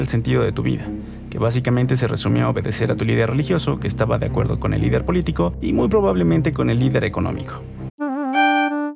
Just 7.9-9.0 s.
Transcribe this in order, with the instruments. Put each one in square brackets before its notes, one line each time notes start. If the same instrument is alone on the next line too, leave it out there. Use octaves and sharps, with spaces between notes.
[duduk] D4
C4
D4
C4
[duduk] D4 [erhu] G5
[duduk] D4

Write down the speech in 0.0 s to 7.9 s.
el sentido de tu vida, que básicamente se resumía a obedecer a tu líder religioso, que estaba de acuerdo con el líder político y muy probablemente con el líder económico.